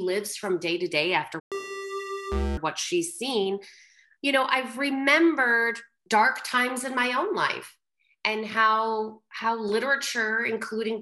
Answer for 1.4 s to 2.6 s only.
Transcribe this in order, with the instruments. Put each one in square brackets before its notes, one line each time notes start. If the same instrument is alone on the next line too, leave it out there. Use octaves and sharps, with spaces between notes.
[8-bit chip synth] G4
C#2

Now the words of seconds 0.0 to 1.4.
lives from day to day after